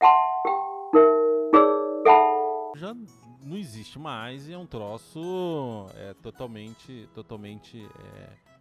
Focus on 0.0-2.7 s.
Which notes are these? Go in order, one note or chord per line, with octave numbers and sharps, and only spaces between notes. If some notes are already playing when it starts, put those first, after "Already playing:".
E5 F#5 A5 C6
G4 G5
D#4 A#4 E5
D#4 G#4 C#5 D5 E6
A4 E5 F#5 A5 B5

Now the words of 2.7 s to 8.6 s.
já não existe mais e é um troço é, totalmente, totalmente é,